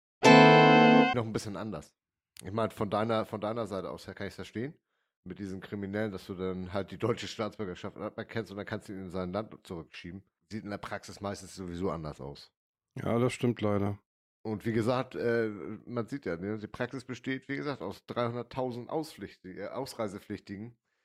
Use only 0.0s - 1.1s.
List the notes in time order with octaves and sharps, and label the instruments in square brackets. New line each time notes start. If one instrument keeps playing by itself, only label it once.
[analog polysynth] D#3 A#3 C4 [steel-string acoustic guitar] E4 A4 B4 [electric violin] C5 F#5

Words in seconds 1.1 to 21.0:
noch ein bisschen anders. Ich meine, von deiner, von deiner Seite aus her kann ich es verstehen. Mit diesen Kriminellen, dass du dann halt die deutsche Staatsbürgerschaft erkennst und dann kannst du ihn in sein Land zurückschieben. Sieht in der Praxis meistens sowieso anders aus. Ja, das stimmt leider. Und wie gesagt, äh, man sieht ja, ne, die Praxis besteht, wie gesagt, aus 300.000 äh, Ausreisepflichtigen,